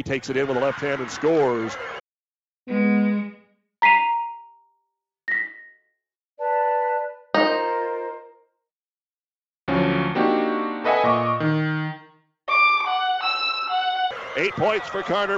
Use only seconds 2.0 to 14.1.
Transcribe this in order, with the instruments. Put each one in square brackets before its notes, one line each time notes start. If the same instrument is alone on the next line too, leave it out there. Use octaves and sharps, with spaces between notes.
[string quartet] G#3 [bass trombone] B3
[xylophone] A#5 B6 C7 D#7 F7
A#6 B6
[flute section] B4 D5 A5
[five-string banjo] D#4 [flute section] F4 A#4 C5
[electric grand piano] D2 F3 F#3 C#4
A#3 C4 D4 D#4 F#4 G4
A4 B4 D#5 E5 F#5 G#5
A#2 D#5 C#6 D6
D#3
[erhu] D6
F#5
E6
F#5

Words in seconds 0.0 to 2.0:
takes it in with the left hand and scores.